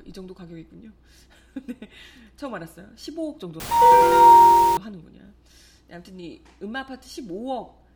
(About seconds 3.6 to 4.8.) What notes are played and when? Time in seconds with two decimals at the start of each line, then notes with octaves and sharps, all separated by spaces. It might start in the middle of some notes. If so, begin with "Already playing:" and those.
3.71 A#5
3.81 B4
3.91 G4
4.02 F4
4.12 A#5